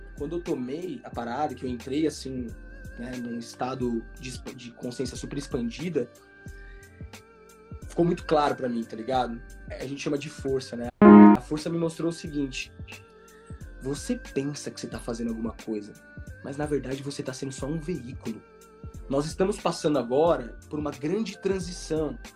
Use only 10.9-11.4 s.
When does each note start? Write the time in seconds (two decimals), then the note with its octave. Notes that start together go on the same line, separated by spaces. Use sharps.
11.02 G#3
11.05 F4
11.08 D#4